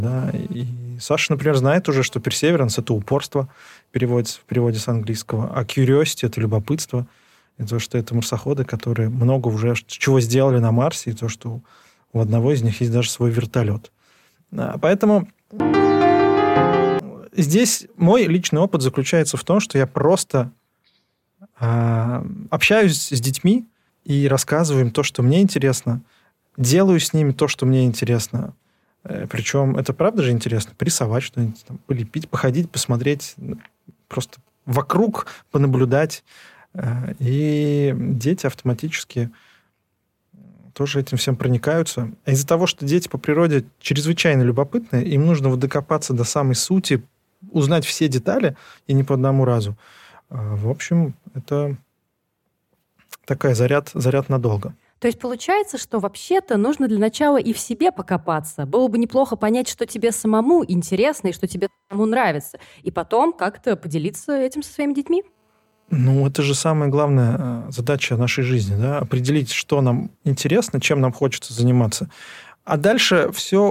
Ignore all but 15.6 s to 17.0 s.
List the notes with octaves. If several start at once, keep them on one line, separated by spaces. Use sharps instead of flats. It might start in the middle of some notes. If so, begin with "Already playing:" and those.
Already playing: G#2 D#3 A#3 D4 F4
G4
F4
G4
G#4
D3 F3 C4 G#4
G4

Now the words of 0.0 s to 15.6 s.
да. И Саша, например, знает уже, что perseverance— это упорство, переводится в переводе с английского, а curiosity— это любопытство. И то, что это марсоходы, которые много уже чего сделали на Марсе, и то, что у одного из них есть даже свой вертолет. Поэтому